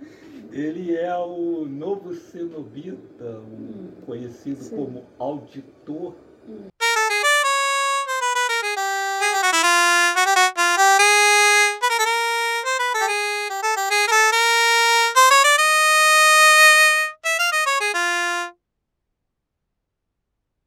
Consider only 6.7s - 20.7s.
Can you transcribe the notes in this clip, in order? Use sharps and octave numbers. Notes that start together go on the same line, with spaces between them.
A#4
A4
G#4
D5
C#5
C5
B4
B4
A#4
G#4
G4
G#4
G4
F#4
E4
F4
F#4
G4
F#4
F4
G4
G#4
B4
A#4
A4
A#4
C5
B4
A4
G4
G#4
G4
A4
G4
G#4
A#4
A4
A#4
C5
C#5
D5
D#5
E5
F5
D#5
C#5
G#4
F4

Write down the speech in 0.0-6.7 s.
Ele é o novo cenobita, um conhecido Sim. como auditor